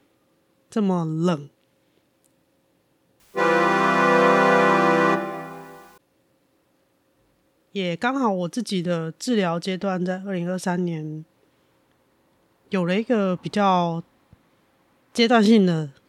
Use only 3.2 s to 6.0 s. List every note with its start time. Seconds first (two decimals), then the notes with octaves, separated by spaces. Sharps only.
3.36 E3 G3 C4 F4 G4 B4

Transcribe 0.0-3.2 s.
这么冷，